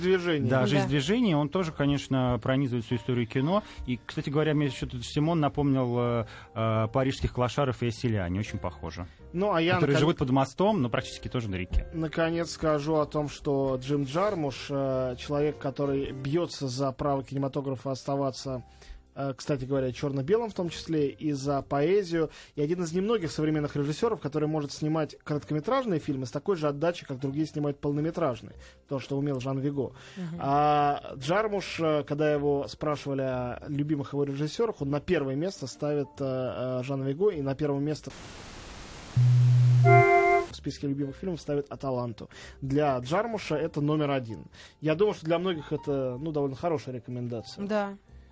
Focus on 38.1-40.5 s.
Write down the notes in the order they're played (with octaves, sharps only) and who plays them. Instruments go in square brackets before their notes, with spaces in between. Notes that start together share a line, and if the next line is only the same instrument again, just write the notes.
[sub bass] B2
[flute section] F4 G4 F5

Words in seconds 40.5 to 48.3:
в списке любимых фильмов ставит Аталанту. Для Джармуша это номер один. Я думаю, что для многих это ну, довольно хорошая рекомендация. Да,